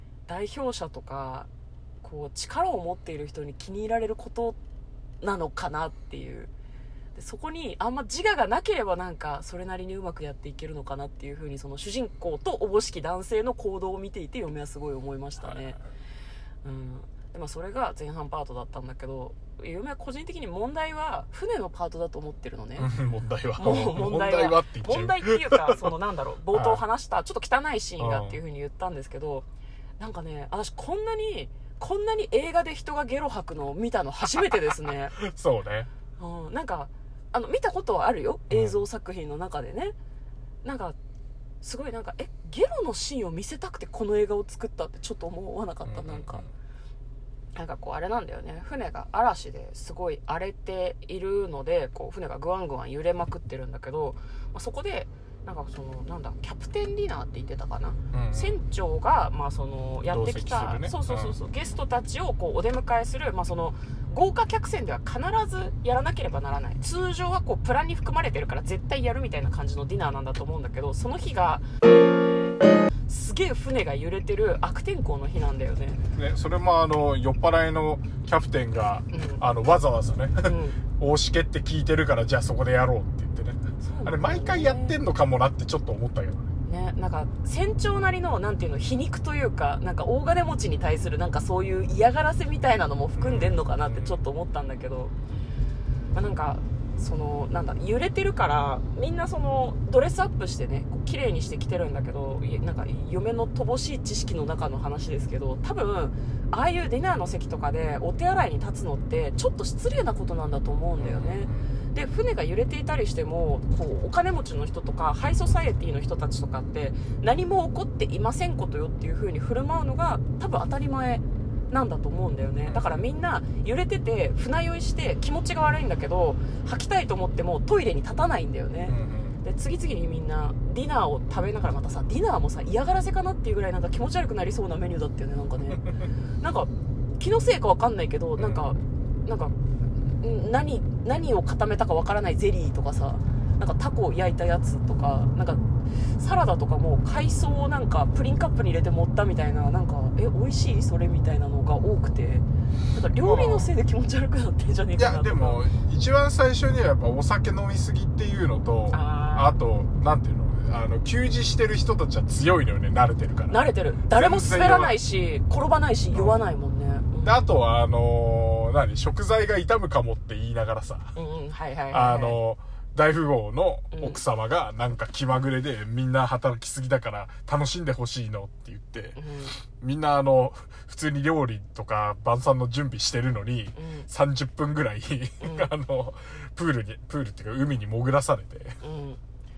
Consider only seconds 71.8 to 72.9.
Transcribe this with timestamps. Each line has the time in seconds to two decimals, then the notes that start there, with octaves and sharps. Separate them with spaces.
71.82 F3 A#3 C#4 A#4
72.61 F3 G#3 D#4 C#5